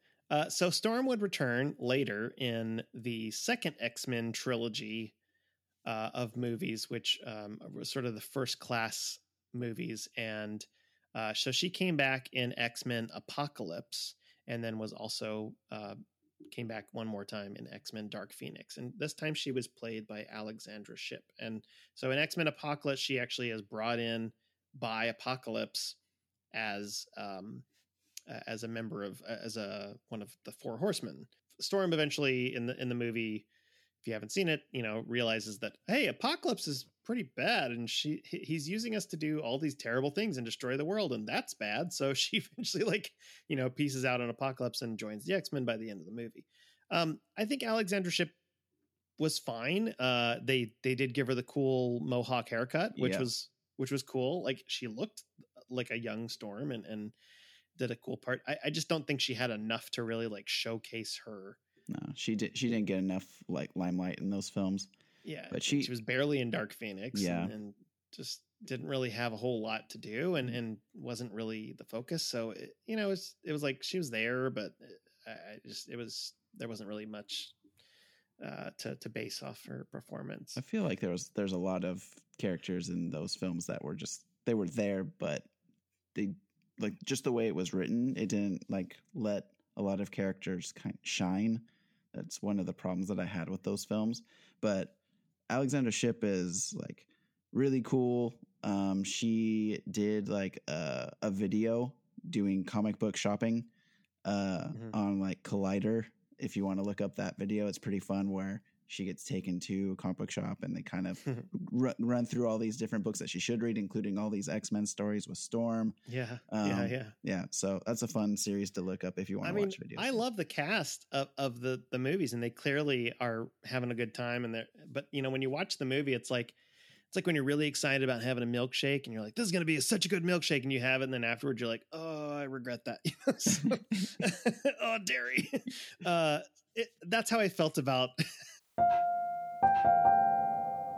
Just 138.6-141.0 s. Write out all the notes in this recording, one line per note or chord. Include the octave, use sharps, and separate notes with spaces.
F5
G5
F5
G5